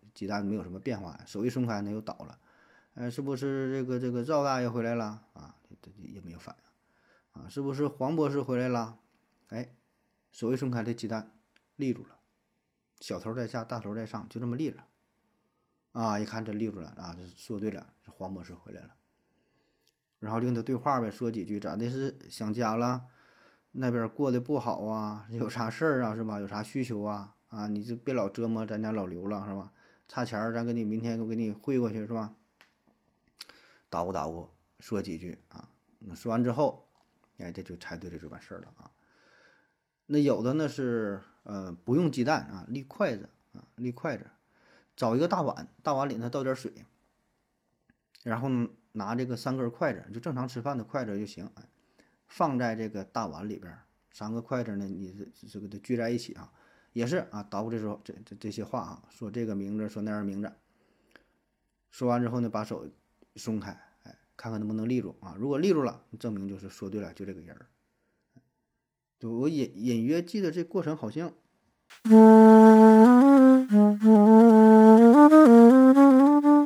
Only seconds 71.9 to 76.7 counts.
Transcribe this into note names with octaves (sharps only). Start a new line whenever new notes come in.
A#3
A3
B3
C#4
C4
G#3
A3
G#3
A3
A#3
A3
A#3
D4
D#4
A#3
C4
C#4
C4
C#4
D4
D4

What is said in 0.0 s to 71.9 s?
鸡蛋没有什么变化，手一松开呢又倒了，哎，是不是这个这个赵大爷回来了？啊，这也没有反应，啊，是不是黄博士回来了？哎，手一松开，这鸡蛋立住了，小头在下，大头在上，就这么立着，啊，一看这立住了啊，说对了，是黄博士回来了。然后跟他对话呗，说几句，咋的？是想家了？那边过得不好啊？有啥事儿啊？是吧？有啥需求啊？啊，你就别老折磨咱家老刘了，是吧？差钱儿，咱给你明天我给你汇过去，是吧？捣鼓捣鼓，说几句啊。那说完之后，哎，这就猜对了，就完事儿了啊。那有的呢是呃不用鸡蛋啊，立筷子啊，立筷子，找一个大碗，大碗里呢倒点水，然后。拿这个三根筷子，就正常吃饭的筷子就行，哎，放在这个大碗里边，三个筷子呢，你这这个得聚在一起啊，也是啊，捣鼓的时候这这这些话啊，说这个名字，说那样名字，说完之后呢，把手松开，哎，看看能不能立住啊，如果立住了，证明就是说对了，就这个人儿。就我隐隐约记得这过程好像，